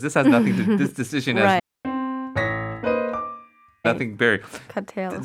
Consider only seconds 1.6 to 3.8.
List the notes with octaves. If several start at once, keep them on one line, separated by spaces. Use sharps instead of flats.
C4
A1 C#5 A#6 B6
A#3 B4 C5 D#5 D#7
D6